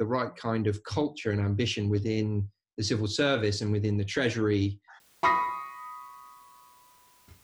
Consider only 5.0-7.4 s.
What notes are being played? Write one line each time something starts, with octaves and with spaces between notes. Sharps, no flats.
B5 C#6 D#6 A#6 C7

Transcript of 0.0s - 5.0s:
the right kind of culture and ambition within the civil service and within the treasury